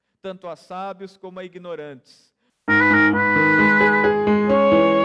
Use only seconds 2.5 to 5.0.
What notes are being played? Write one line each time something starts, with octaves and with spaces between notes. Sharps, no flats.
G#2 A#4
B4
G#2 A#4
G#2 B4
D#3
G#3
G#4
G#4
G#3
C#4 C#5
E3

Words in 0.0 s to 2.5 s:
tanto a sábios como a ignorantes.